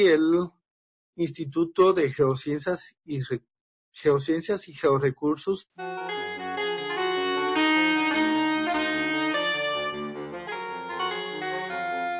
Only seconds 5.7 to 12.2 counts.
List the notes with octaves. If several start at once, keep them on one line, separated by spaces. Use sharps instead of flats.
F3 F#4
F3 A#4
G#4
F#2
F#2 F#4
F3 G#4
D3 G#4
F4
F3 F#4
F#2
D3
D3 D#4
F3
D3
D4
D2 D#4
D3
D2
F4
D2 D#4
D2
D3
F3 D5
D3
D2
D2
D2
F3
G#4
F#3 A#4
F2
F2 F4
F#4
F#3 G#4
D#3
F#4
F#3
F2 F4
F2